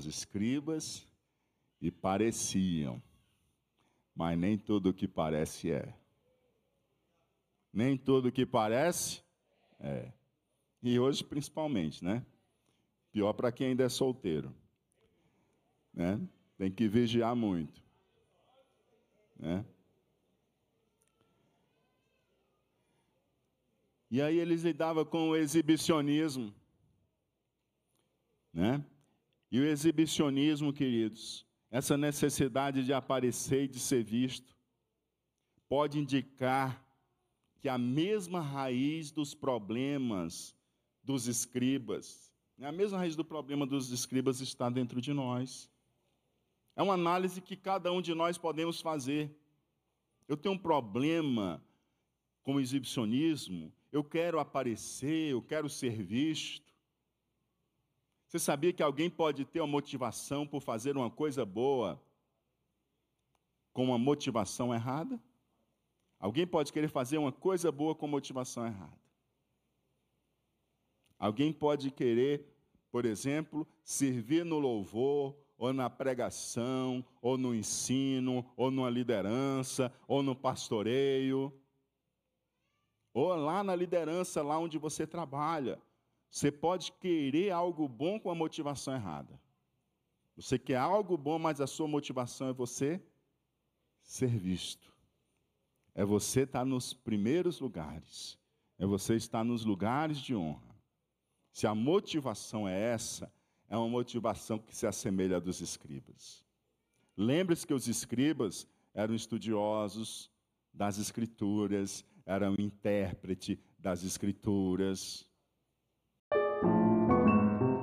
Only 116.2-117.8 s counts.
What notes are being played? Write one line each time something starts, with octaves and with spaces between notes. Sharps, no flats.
G#4 D5
A#1 A2 F3 A5
F1 B3 C#6
G#2 E7
C3